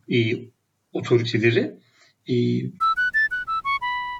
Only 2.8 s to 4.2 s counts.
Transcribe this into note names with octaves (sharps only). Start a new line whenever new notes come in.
E6
F#6
A6
F#6
E6
C#6
B5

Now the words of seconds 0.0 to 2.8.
e, otoriteleri. E,